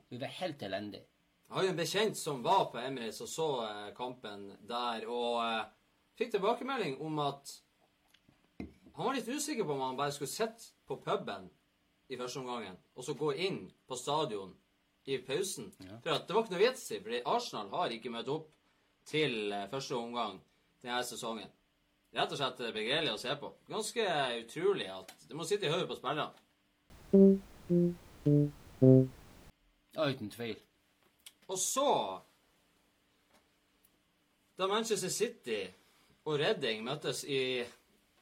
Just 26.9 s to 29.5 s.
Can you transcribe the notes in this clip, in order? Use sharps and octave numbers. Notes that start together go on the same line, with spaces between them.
G3
F3
D3
C3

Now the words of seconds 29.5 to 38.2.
Ja, uten tvil. Og så Da Manchester City og Redding møttes i